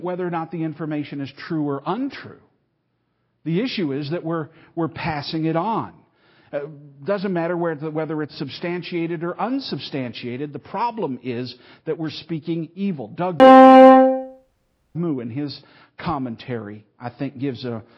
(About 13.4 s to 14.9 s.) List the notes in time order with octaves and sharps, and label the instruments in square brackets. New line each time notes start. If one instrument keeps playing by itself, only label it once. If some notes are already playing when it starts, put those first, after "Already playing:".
Already playing: [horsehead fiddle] C4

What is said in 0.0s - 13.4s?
whether or not the information is true or untrue. The issue is that we're, we're passing it on. Uh, doesn't matter whether it's substantiated or unsubstantiated. The problem is that we're speaking evil. Doug